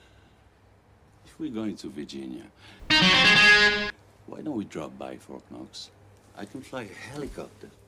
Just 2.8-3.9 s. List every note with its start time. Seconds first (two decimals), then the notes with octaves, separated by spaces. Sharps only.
2.91 D#4
3.02 F#3
3.13 C4
3.24 G#3
3.36 G#3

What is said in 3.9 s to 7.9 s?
why don't we drop by Fort Knox? I can fly a helicopter